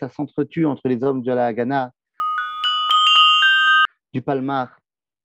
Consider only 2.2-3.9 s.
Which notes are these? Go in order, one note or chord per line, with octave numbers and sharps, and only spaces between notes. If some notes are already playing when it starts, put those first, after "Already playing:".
Already playing: D#6
F#6
F#6 F#7
D#6 G7
F7
D#6 F#7
G6
G6